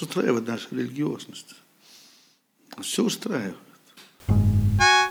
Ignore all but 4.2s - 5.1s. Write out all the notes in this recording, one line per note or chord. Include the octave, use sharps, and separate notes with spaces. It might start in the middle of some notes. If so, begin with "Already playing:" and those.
F#1 G#2
F#4 G#5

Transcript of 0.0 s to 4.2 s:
устраивает наша религиозность. Все устраивает.